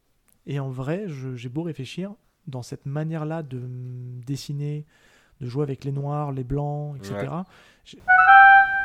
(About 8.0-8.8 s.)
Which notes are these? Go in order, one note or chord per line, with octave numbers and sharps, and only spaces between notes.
F#5
E6
G5